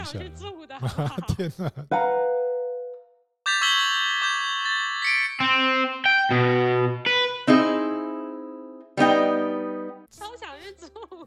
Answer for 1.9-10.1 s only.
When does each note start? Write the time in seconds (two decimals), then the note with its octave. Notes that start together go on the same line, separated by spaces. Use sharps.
1.91 B4 F5 F#5 A#5
3.46 D6 G6 A6 B6 F7
3.61 C#6 E6 G#6 B6 F#7 G7
4.22 D6 G6
4.65 A6
5.02 B6 C#7 D7
5.40 C4
6.06 G5
6.31 B2
7.06 B4
7.47 C4 D#4 E4 G#4
8.97 G3 B3 D#4 G5